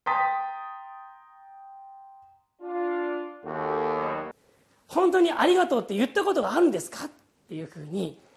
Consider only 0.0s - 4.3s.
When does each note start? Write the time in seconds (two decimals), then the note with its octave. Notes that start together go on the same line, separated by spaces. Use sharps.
0.06 G5 A#5 C6 D#6 A6 B6
2.61 D4 F4
3.45 D#2 F#4 G4 A4
3.96 G2 B2 F#3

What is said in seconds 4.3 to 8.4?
本当にありがとうって言ったことがあるんですか。っていうふうに